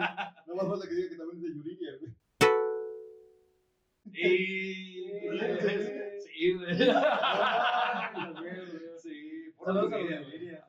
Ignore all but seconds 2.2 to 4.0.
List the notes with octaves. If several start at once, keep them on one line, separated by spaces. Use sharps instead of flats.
F#4 A4 B4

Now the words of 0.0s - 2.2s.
No más falta que diga que también es de Yuridia, güey.